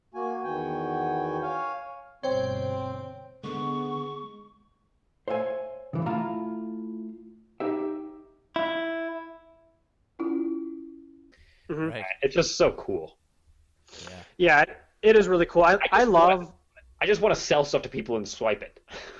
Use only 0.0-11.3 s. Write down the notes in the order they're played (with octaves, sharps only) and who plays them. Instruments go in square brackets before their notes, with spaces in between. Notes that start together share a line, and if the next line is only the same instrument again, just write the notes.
[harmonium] A#3 F#4 G#5
E2 D#3 B3 F#4 G5 G#5
C#5 F5 G#5
[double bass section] G1 D2 B2 [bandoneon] C4 [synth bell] C5 G5 [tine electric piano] C#5
[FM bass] D3 [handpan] G#3 [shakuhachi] B3 [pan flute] C#6
[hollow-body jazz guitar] C5 C#5 E5 F5 G#5
C#3 E3
A3 E4 F4 F5 A5 A#5
D#4 G4 E5
[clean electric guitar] E4
[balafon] C#4 E4 F4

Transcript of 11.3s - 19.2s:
right? It's just so cool. Yeah. Yeah, it- is really cool. I, I wanna- love. I just want to sell stuff to people and swipe it.